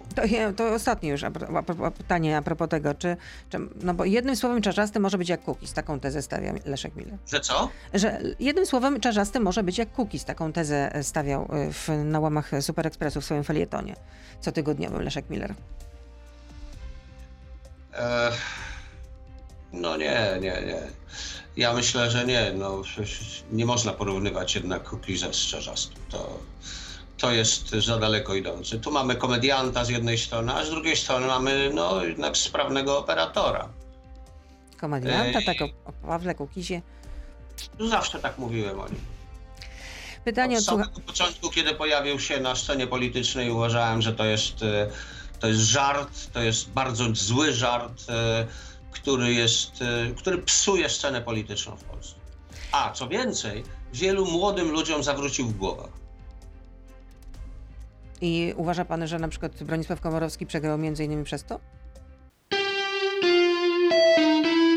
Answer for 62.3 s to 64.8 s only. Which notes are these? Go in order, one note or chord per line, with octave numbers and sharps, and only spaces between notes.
G4
F4
E5
D#4
E4